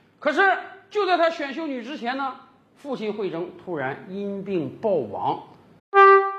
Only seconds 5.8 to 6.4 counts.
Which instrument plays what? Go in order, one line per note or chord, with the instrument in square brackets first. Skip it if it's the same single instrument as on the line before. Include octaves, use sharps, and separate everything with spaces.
[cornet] G4